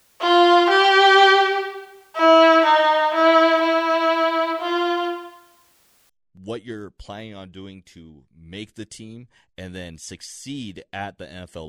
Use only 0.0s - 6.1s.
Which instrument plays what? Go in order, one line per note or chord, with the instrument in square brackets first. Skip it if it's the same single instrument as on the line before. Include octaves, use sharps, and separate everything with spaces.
[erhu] F4
G4
E4
D#4
E4
E4
F4